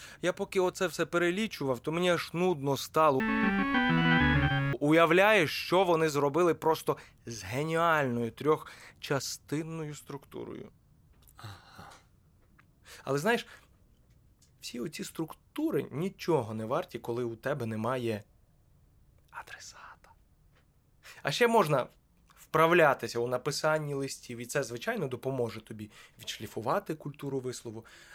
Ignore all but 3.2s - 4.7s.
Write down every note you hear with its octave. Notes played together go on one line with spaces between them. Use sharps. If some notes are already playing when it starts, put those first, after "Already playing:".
Already playing: A3
C#4
G3
C#4
B3 G5
E3
F#5
B3
G5
D2 G#5
C#3
G5
C#3